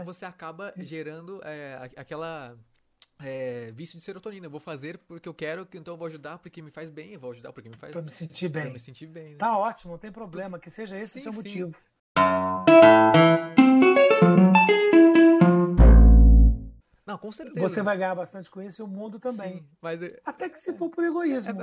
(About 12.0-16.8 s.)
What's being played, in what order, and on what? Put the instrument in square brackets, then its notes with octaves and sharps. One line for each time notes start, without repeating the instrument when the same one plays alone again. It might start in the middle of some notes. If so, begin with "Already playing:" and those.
[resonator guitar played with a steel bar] F#2
E4
A2
E3
[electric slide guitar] C4
F#4
C#5
A4
F3
F#3
A5
G#4
E4
E4
F3
[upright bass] A1 C4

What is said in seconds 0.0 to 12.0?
você acaba gerando é, aquela. É, vício de serotonina. Eu vou fazer porque eu quero, então eu vou ajudar porque me faz bem, eu vou ajudar porque me faz Pra me sentir bem. Pra me sentir bem. Né? Tá ótimo, não tem problema, que seja esse sim, o seu motivo.